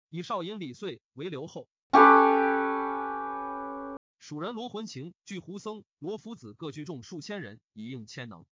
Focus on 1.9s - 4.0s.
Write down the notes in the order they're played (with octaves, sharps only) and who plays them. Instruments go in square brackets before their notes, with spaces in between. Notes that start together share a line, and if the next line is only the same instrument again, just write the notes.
[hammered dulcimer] C#4 G4 A4 B4